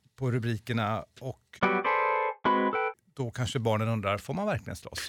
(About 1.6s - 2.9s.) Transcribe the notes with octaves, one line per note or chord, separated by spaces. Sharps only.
F#3 G3 B3 F#4 G4
G#4 A4 B4 C5 D5
G#3 C4 F#4 B4 B5
A4 B4 G5